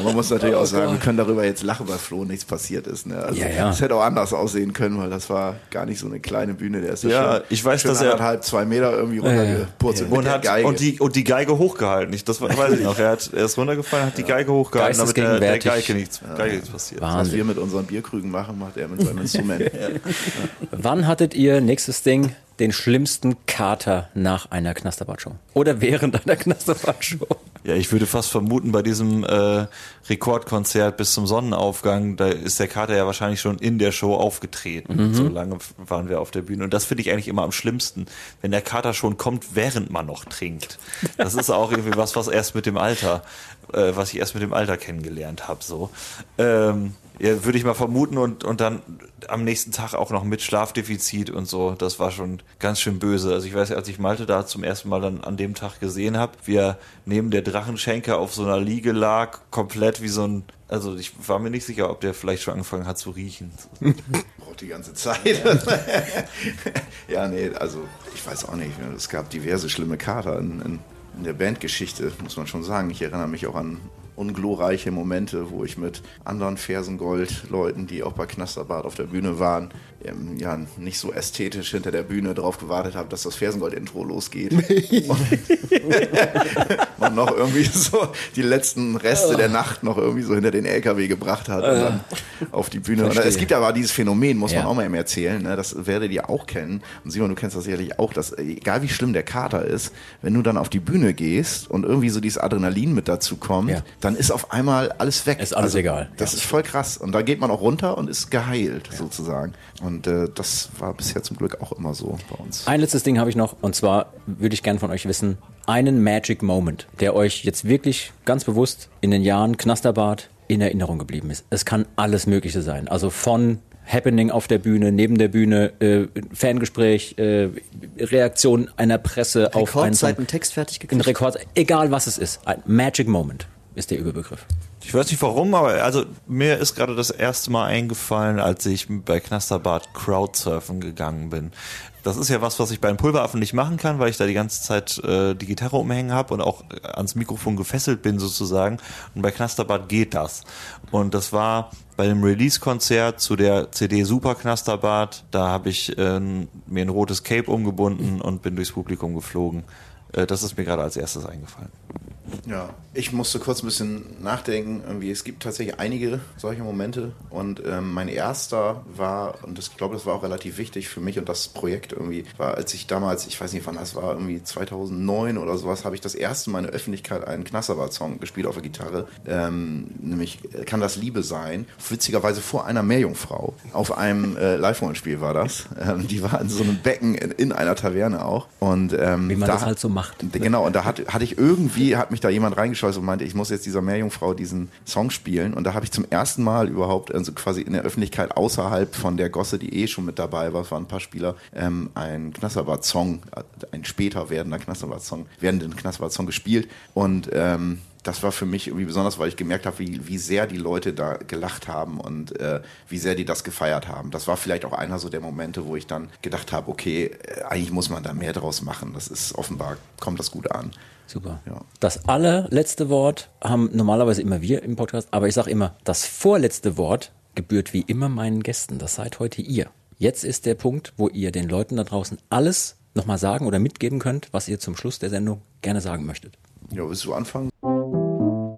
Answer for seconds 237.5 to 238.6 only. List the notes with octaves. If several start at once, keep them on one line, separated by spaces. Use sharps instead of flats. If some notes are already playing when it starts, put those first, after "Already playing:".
C3 C4
E3 G3
A2 D#4